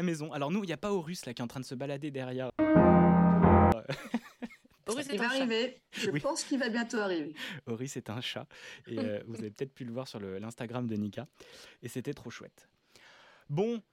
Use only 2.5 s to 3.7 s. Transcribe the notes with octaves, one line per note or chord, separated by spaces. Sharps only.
D#4
F1 F2 F3 G#3
F1 F2 F3 G#3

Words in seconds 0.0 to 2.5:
maison. Alors nous, il n'y a pas Horus là qui est en train de se balader derrière.